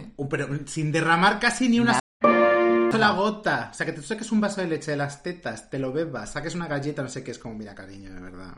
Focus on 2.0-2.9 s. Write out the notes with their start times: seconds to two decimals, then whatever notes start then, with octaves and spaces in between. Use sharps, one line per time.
2.24 A#3 F4 D5